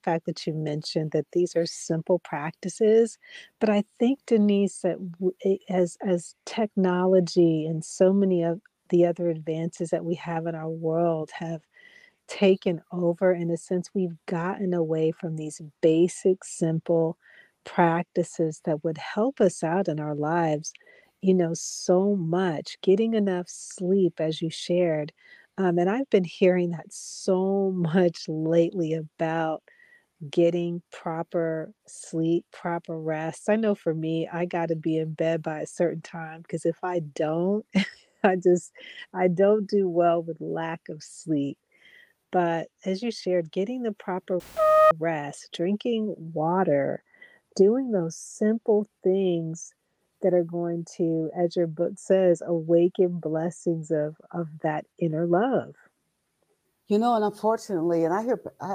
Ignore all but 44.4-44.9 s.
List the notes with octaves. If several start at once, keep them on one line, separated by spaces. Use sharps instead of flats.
D#5